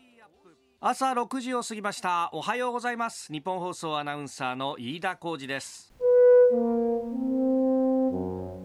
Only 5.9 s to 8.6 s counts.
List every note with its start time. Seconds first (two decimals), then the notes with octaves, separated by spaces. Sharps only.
6.01 B4
6.52 A#3
7.13 C4
8.11 F#2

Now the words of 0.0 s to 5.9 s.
朝6時を過ぎました。おはようございます。日本放送アナウンサーの飯田浩二です。